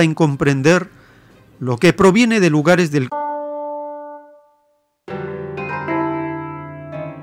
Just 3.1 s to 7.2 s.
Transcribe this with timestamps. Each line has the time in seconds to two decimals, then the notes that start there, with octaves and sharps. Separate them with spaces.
3.11 D4
5.08 F2 D3 F#3 G3 G4 B4
5.28 F#4
5.57 G2 C4 C5 F5 D#7
5.69 A#4 C5 G#5 B5 G6
5.88 E4 A5 A#6 C7
6.92 D#3 C4 C#4 D#5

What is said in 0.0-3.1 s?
en comprender lo que proviene de lugares del